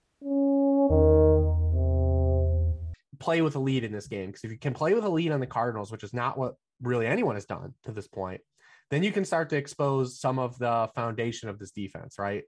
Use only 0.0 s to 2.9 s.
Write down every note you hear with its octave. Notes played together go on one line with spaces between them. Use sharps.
C#4
E2 D#3
C3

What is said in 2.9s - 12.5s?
Play with a lead in this game because if you can play with a lead on the Cardinals, which is not what really anyone has done to this point, then you can start to expose some of the foundation of this defense, right?